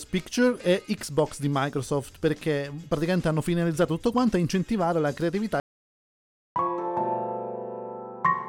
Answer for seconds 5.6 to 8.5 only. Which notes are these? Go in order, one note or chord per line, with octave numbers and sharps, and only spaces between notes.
F3 G#5 B5 C#6
A4 C5 D5
B2 G3 A3 A5
C6 C#6 A#6